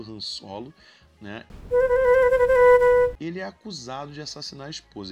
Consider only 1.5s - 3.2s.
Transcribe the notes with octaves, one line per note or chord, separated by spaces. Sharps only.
B4
C5
B4
C5
B4
C5
B4
C5
B4
C5
B4
B4